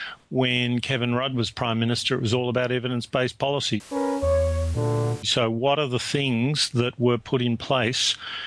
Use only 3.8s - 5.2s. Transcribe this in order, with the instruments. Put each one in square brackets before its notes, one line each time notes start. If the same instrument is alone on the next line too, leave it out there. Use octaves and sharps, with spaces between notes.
[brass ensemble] C#4 A#4 B4
[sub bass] E2 [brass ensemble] C#5
[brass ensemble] D2 G2 D3 [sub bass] A#2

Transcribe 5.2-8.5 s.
So, what are the things that were put in place